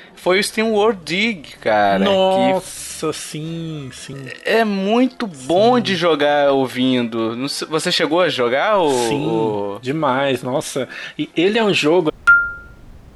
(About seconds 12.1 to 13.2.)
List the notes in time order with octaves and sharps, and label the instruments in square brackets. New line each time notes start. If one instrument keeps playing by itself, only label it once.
[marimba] F6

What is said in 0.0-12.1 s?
foi o Steam World Dig, cara. Nossa, que... sim, sim. É muito bom sim. de jogar ouvindo. Você chegou a jogar? Ou... Sim, demais, nossa. E ele é um jogo,